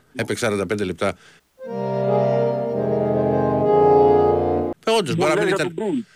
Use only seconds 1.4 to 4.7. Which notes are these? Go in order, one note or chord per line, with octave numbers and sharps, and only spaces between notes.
C5
C3 G3 A#3 A#4
G#4
A#4
F2 C3 D#3 G#3 A#4
C5
A#4
G#4
C5
C5
F2 D3 F3 A#3 G#4